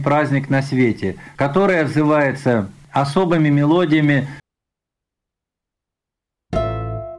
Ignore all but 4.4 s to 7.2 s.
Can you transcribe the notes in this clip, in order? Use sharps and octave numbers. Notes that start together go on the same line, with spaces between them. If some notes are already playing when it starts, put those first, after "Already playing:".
A1 F4 E5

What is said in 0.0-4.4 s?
праздник на свете, который отзывается особыми мелодиями